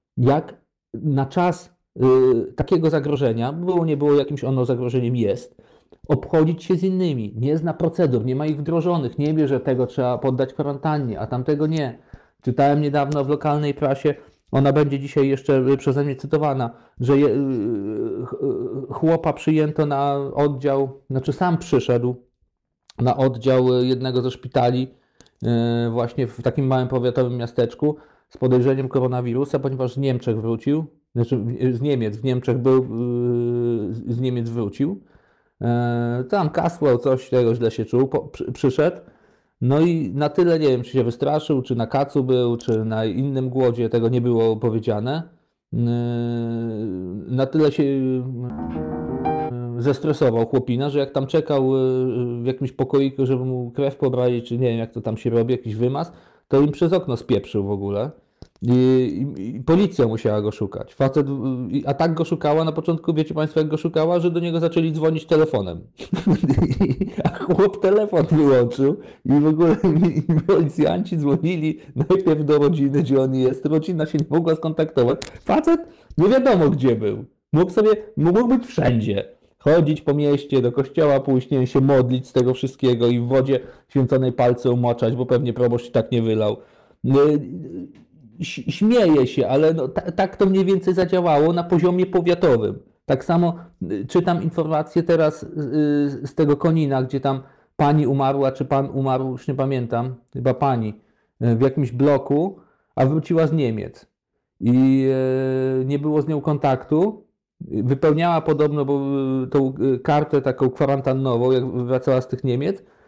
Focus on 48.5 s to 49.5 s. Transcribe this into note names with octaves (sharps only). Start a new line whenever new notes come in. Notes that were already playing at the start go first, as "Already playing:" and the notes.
Already playing: D2
E2
D#3
E2
C3
D#3 G5